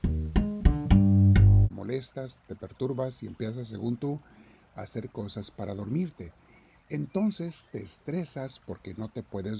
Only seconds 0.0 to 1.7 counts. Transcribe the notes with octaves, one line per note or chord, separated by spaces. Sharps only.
D#2
G#3
D3
G2
G1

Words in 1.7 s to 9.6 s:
molestas, te perturbas y empiezas, según tú, a hacer cosas para dormirte. Entonces te estresas porque no te puedes